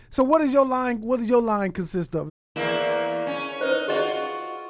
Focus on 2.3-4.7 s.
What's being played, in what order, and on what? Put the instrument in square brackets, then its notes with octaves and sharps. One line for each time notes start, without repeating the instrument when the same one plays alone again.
[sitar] E2 A#3 E4
C#4
[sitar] D#4 [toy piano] B4 C5
[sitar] F4 F#4 [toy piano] G#4 D#5